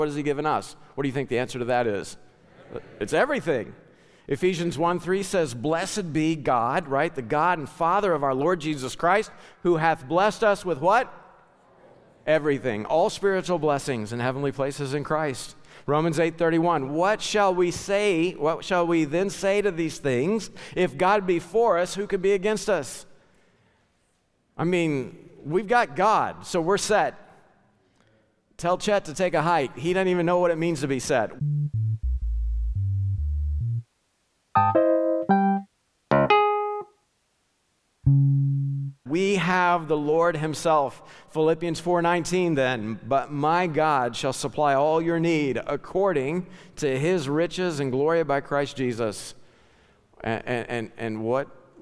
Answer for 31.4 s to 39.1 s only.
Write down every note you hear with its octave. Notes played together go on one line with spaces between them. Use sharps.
D3
A2
B1
A1
G2
D2
A#2
G#2 G5 A5 D#6
E4 C5 D#5
G3 G5
C#2
G#4
C#3